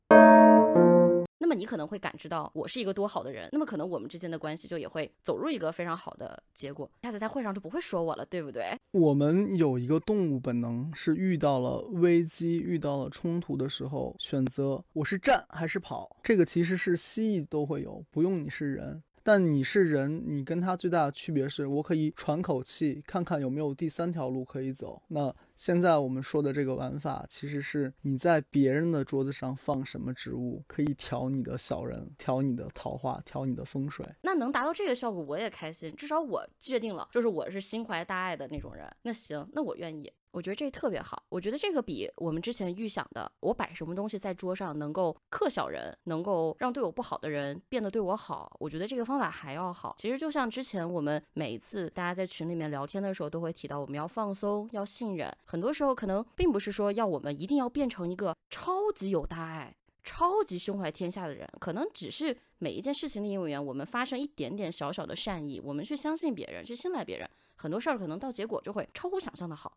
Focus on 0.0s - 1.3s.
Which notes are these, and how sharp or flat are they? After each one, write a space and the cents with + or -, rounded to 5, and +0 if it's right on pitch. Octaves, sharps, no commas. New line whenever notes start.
A3 +0 D#4 +0 C#5 +0
F3 +0 A#3 +30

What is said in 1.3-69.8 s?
那么你可能会感知到我是一个多好的人，那么可能我们之间的关系就也会走入一个非常好的结果。下次在会上就不会说我了，对不对？我们有一个动物本能，是遇到了危机、遇到了冲突的时候，选择我是站还是跑。这个其实是蜥蜴都会有，不用你是人。但你是人，你跟他最大的区别是我可以喘口气，看看有没有第三条路可以走。那现在我们说的这个玩法，其实是你在别人的桌子上放什么植物，可以调你的小人，调你的桃花，调你的风水。那能达到这个效果，我也开心。至少我决定了，就是我是心怀大爱的那种人。那行，那我愿意。我觉得这特别好，我觉得这个比我们之前预想的，我摆什么东西在桌上能够克小人，能够让对我不好的人变得对我好，我觉得这个方法还要好。其实就像之前我们每一次大家在群里面聊天的时候，都会提到我们要放松，要信任。很多时候可能并不是说要我们一定要变成一个超级有大爱。超级胸怀天下的人，可能只是每一件事情的因为缘，我们发生一点点小小的善意，我们去相信别人，去信赖别人，很多事儿可能到结果就会超乎想象的好。